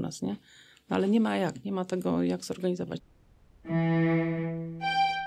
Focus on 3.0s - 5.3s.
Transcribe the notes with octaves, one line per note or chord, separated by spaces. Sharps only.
E3
G5